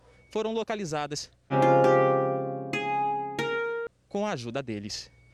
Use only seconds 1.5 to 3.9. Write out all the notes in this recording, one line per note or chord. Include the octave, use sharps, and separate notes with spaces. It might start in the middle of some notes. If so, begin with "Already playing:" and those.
Already playing: C#3 F3 G#3 C4 G4
F4
G4
G#4
A#4